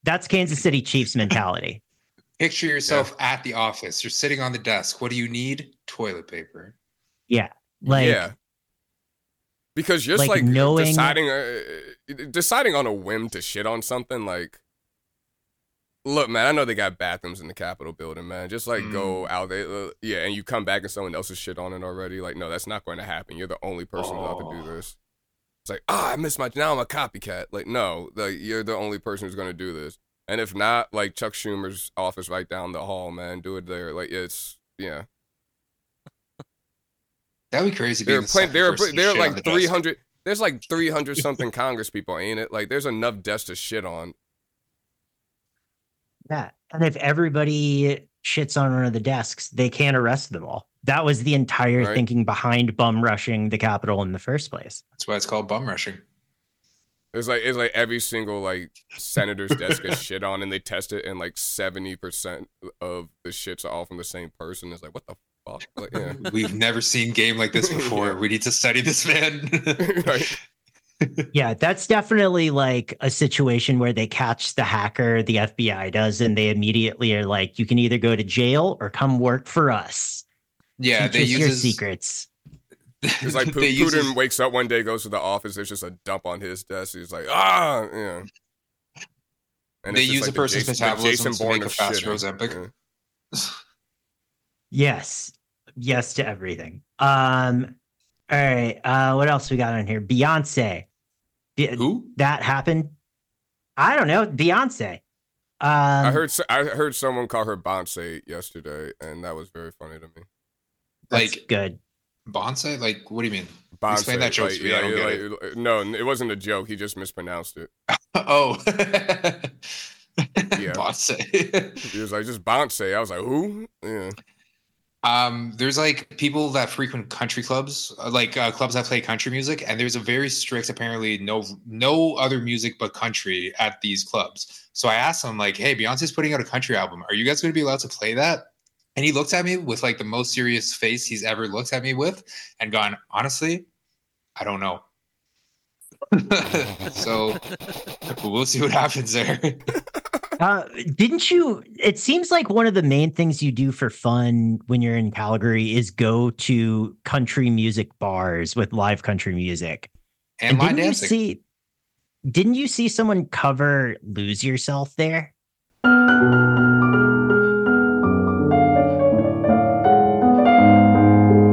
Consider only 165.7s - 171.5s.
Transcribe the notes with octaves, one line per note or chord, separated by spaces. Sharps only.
B3 F6
F#6
B2
F6
B2 F6
D6
G#3 F6
G#3 F6
B3 F6
F#2 D6
D6
D3
F5
C#4 D5
C#5
A2
C#5
D5
D5
A2 F5
G#3 F#5
B3 F#5
D5
F5
G#2
G#2
G#3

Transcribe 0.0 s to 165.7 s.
That's Kansas City Chiefs mentality. Picture yourself at the office. You're sitting on the desk. What do you need? Toilet paper. Yeah. Like, yeah. Because just like like, knowing- deciding uh, deciding on a whim to shit on something like Look, man, I know they got bathrooms in the Capitol building, man. Just like go out there, uh, yeah, and you come back and someone else is shit on it already. Like, no, that's not going to happen. You're the only person who's allowed to do this. It's like, ah, I missed my. Now I'm a copycat. Like, no, like you're the only person who's going to do this. And if not, like Chuck Schumer's office right down the hall, man, do it there. Like, it's yeah. That'd be crazy. There being are the plenty. second There are person to there are shit on like the three hundred. There's like three hundred something Congress people, ain't it? Like, there's enough desks to shit on. Yeah. And if everybody shits on one of the desks, they can't arrest them all. That was the entire Right. thinking behind bum rushing the Capitol in the first place. That's why it's called bum rushing. It's like it's like every single like senator's desk gets shit on, and they test it, and like seventy percent of the shits are all from the same person. It's like what the fuck? Like, yeah. We've never seen game like this before. We need to study this man. right. Yeah, that's definitely like a situation where they catch the hacker, the FBI does, and they immediately are like, you can either go to jail or come work for us. yeah, Teach they use your his- secrets. It's like Pu- they Putin his- wakes up one day, goes to the office. There's just a dump on his desk. He's like, ah, yeah. And They use like a the person's Jason- the metabolism Jason to Bourne make a of faster shitting. Ozempic. Yeah. Yes. Yes to everything. Um, all right. Uh, what else we got on here? Beyonce. Be- Who? that happened. I don't know. Beyonce. Um, I heard s- I heard someone call her Bonsai yesterday, and that was very funny to me. that's Like good. Bonsai? Like what do you mean? Bonsai, Explain that joke like, to me, I don't get like- like- no, it wasn't a joke. He just mispronounced it. Oh, Yeah. bonsai. He was like, just Bonsai. I was like, who? Yeah. Um, there's like people that frequent country clubs, uh, like uh, clubs that play country music, and there's a very strict, apparently no no other music but country at these clubs. So I asked him like, "Hey, Beyonce's putting out a country album. Are you guys going to be allowed to play that?" And he looked at me with like the most serious face he's ever looked at me with, and gone, "Honestly, I don't know." so we'll see what happens there. Uh, didn't you? It seems like one of the main things you do for fun when you're in Calgary is go to country music bars with live country music. And line didn't you see? Didn't you see someone cover "Lose Yourself" there?